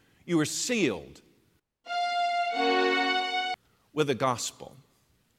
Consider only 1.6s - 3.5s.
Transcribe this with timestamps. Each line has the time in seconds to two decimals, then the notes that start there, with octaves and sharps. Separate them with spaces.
1.88 F5
2.54 A#3 C#4 F#4 F#5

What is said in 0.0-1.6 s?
you were sealed